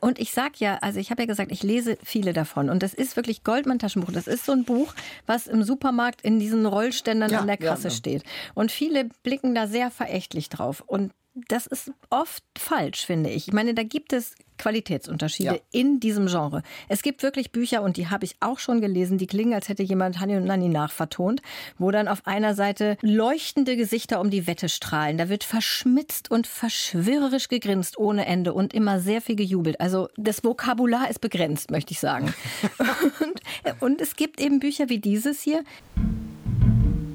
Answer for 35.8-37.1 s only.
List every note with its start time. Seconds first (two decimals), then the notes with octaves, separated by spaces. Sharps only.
35.97 D#3 A3
36.46 G#2
36.60 A#2 A3
36.80 D#3 D4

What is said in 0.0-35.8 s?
Und ich sag ja, also ich habe ja gesagt, ich lese viele davon. Und das ist wirklich Goldmann-Taschenbuch. Das ist so ein Buch, was im Supermarkt in diesen Rollständern ja, an der Kasse ja, ja. steht. Und viele blicken da sehr verächtlich drauf. Und das ist oft falsch, finde ich. Ich meine, da gibt es Qualitätsunterschiede ja. in diesem Genre. Es gibt wirklich Bücher, und die habe ich auch schon gelesen, die klingen, als hätte jemand Hanni und Nanni nachvertont, wo dann auf einer Seite leuchtende Gesichter um die Wette strahlen. Da wird verschmitzt und verschwörerisch gegrinst ohne Ende und immer sehr viel gejubelt. Also das Vokabular ist begrenzt, möchte ich sagen. und, und, es gibt eben Bücher wie dieses hier,